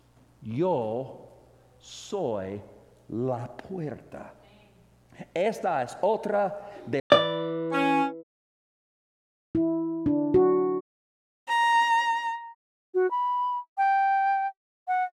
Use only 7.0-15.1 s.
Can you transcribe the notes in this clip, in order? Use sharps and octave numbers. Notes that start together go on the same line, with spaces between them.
E3 D5
C#4
E4
D4
F#4
A#5
F#4
B5
G5
F#5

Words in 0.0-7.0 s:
yo soy la puerta. Esta es otra de